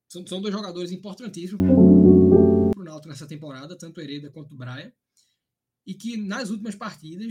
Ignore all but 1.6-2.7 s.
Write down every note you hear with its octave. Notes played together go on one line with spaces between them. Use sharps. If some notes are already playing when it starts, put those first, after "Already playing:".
Already playing: F#2
C4
F#3 A3
D4
F#2 F#4
F#3 A3 G4